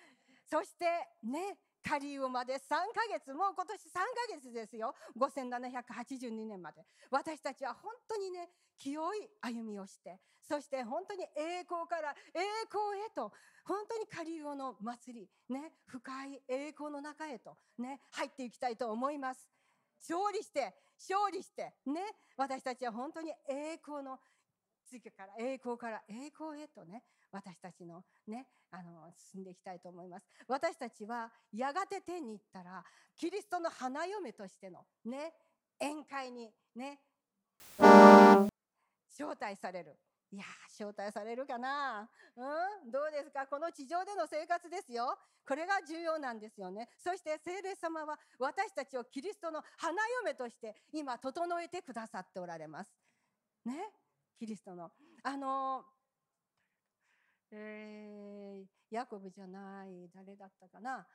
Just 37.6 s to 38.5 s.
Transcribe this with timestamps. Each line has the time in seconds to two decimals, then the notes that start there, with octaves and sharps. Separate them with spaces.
37.82 G3 G#3 A#3 D4